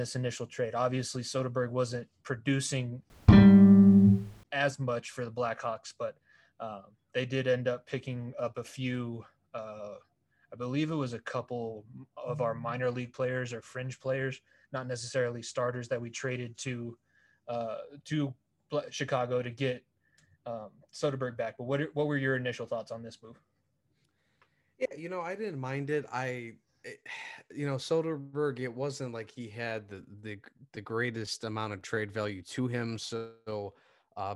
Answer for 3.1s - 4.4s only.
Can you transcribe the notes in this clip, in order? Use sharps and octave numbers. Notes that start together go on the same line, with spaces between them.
G#2 G3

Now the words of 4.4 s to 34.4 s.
as much for the Blackhawks, but uh, they did end up picking up a few uh, I believe it was a couple of our minor league players or fringe players, not necessarily starters that we traded to uh, to Chicago to get um, Soderberg back. But what what were your initial thoughts on this move? Yeah, you know, I didn't mind it. I, it, you know, Soderberg. It wasn't like he had the the the greatest amount of trade value to him. So uh,